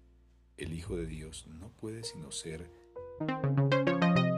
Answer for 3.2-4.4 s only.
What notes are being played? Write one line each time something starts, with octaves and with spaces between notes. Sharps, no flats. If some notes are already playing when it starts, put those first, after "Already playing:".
Already playing: D#3
C4
C#3
C#3
C#4 C5
F3 C#5
F3 D#5
C3 D#5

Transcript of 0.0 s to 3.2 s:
El Hijo de Dios no puede sino ser